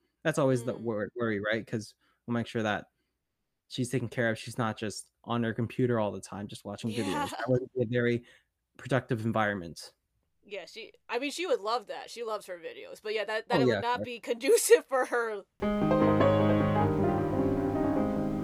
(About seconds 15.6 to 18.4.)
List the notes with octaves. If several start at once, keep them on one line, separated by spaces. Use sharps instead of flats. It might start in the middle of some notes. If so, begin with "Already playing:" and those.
G#3
D#3
C5
G#2 A#4
C5
G#2 C#5
G#3
C5
D#3
G#4
G2 A#4
G3
F4
G4
G3
C4
G2 C#4
G2
C#4
G3 D#4
C#4
G#3 C4
D#3